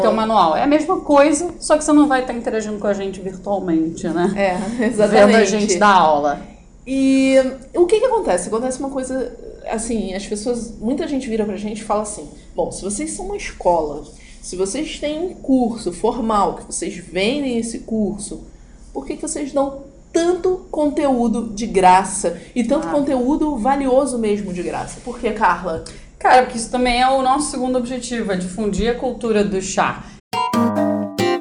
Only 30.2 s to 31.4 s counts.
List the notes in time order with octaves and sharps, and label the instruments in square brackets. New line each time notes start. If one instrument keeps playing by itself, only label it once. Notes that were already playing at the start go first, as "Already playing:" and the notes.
[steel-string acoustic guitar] A#4 [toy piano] F#5 B5
[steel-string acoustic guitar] G#2 [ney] A#3 [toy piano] D6
[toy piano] D4 E5 [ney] D#5
[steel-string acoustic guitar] C4 G4 [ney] F4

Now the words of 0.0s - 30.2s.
não... ter o manual. É a mesma coisa, só que você não vai estar interagindo com a gente virtualmente, né? É, exatamente. Vendo a gente dar aula. E o que que acontece? Acontece uma coisa, assim, as pessoas, muita gente vira pra gente e fala assim, bom, se vocês são uma escola, se vocês têm um curso formal, que vocês vendem esse curso, por que, que vocês dão tanto conteúdo de graça e tanto ah. conteúdo valioso mesmo de graça? Por que, Carla? Cara, porque isso também é o nosso segundo objetivo, é difundir a cultura do chá.